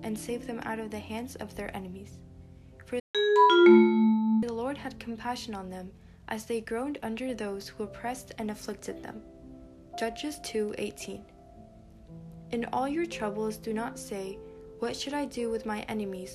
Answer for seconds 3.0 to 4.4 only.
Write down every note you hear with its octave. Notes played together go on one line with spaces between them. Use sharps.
G#4
B5
F4
A3